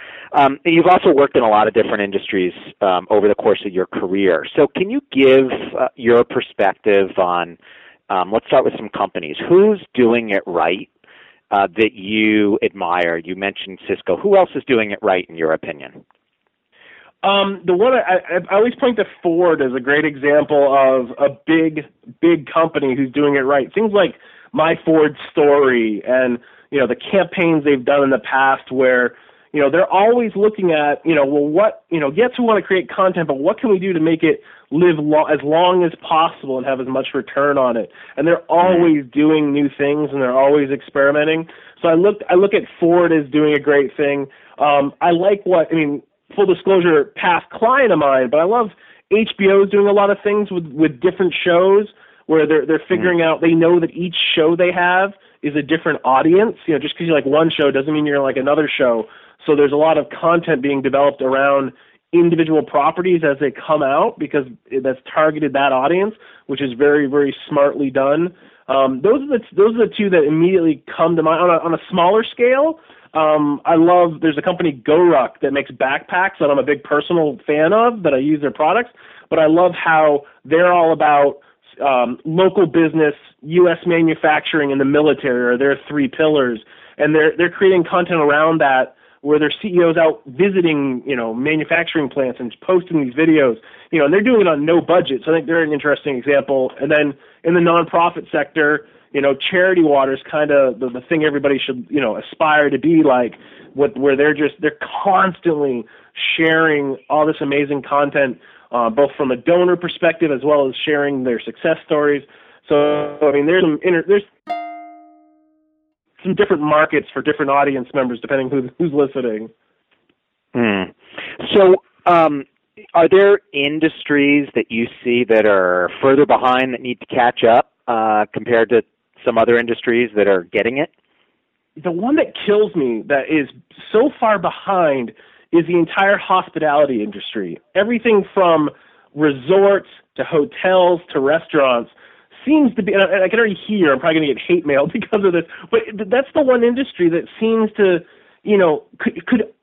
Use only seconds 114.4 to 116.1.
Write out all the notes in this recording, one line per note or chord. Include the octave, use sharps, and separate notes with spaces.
D#4 F5